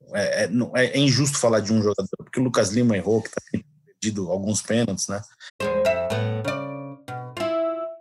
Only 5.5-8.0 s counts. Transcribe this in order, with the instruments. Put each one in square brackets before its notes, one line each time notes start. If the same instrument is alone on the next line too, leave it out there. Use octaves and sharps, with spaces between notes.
[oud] E2 G#3 C5
F2 E5
A2 B3
C#3 D5
B2
E4 F4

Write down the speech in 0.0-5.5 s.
É, é, é, injusto falar de um jogador, porque o Lucas Lima errou, que está perdido alguns pênaltis, né?